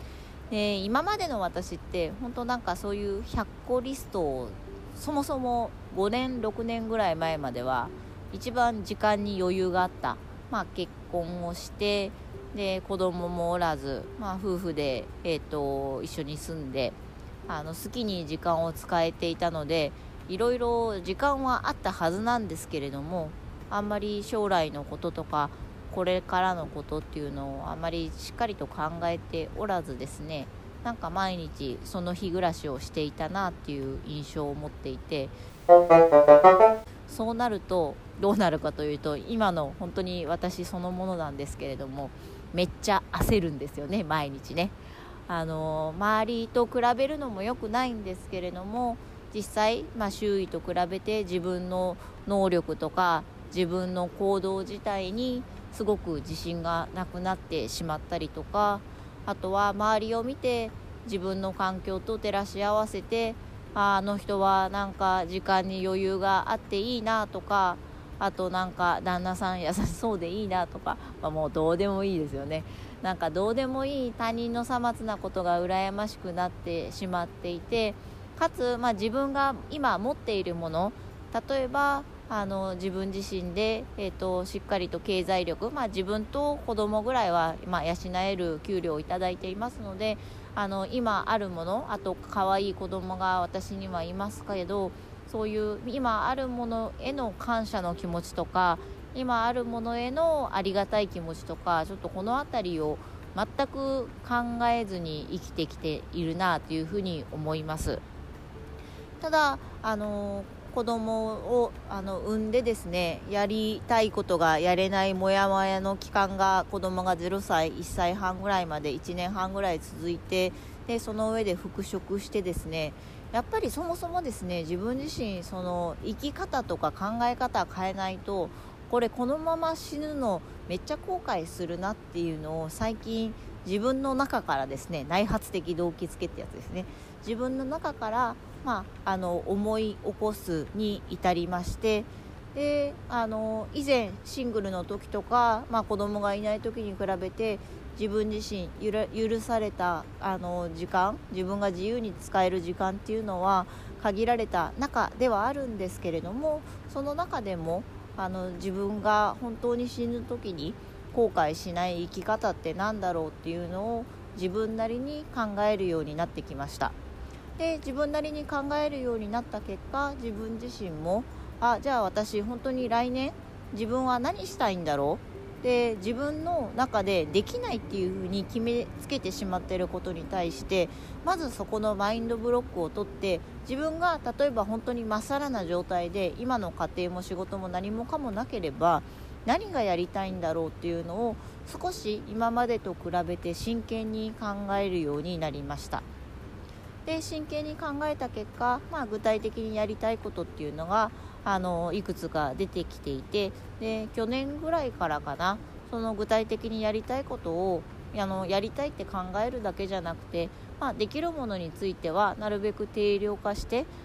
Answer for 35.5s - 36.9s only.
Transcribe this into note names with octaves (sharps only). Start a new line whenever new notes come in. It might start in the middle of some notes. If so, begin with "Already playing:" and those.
F3
E3
D3
D3
F#3
A3